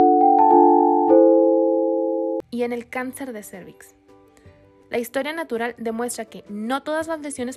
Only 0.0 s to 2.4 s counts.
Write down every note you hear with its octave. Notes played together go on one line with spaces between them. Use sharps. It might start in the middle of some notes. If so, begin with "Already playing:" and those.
Already playing: D4 F4 A4 F#5
G5
A5
D4 F4 A4 G#5
E4 A4 C5